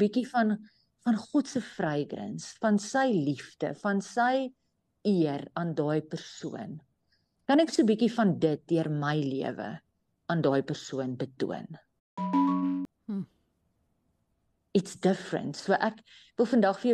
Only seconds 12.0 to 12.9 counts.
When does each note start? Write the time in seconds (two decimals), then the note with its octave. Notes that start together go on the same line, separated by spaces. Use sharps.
12.17 F#3 B5
12.33 C#4 B5
12.47 F#3 C#6
12.62 C#4